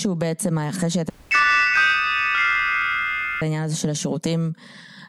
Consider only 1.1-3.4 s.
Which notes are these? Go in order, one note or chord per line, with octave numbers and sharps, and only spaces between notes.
D6 F#6 A6 B6 C#7 E7
D#6 G6 D#7
F6 C7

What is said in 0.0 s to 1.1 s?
שהוא בעצם אחרי שאת